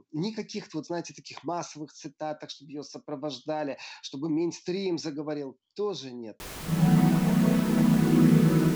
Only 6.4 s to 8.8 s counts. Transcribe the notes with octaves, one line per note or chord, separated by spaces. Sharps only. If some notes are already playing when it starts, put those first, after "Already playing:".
D#3 E3 F#3 A3 B3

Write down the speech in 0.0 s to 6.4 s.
Никаких, вот знаете, таких массовых цитаток, чтобы ее сопровождали, чтобы мейнстрим заговорил, тоже нет.